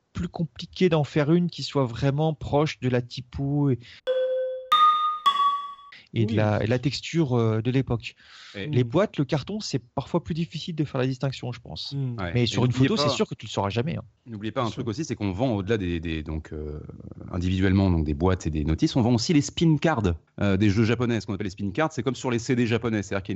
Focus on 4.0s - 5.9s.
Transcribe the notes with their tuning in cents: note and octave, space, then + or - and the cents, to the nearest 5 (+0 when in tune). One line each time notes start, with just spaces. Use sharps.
C5 -25
D#6 -20
C#6 +40